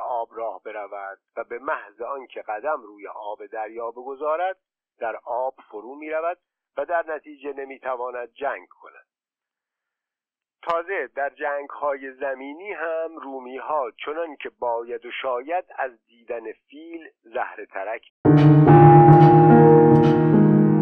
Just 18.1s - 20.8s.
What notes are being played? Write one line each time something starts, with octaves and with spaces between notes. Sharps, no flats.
D3 D#3
A#2 D3
D#3
A#3
D#3
G#3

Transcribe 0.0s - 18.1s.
آب راه برود و به محض آنکه قدم روی آب دریا بگذارد در آب فرو می رود و در نتیجه نمی‌تواند جنگ کند. تازه در جنگ های زمینی هم رومی ها چنان که باید و شاید از دیدن فیل زهر ترک